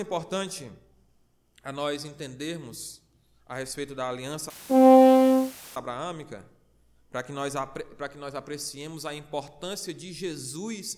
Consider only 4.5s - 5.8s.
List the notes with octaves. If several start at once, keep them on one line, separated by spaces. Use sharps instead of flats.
C4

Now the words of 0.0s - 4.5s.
importante a nós entendermos a respeito da aliança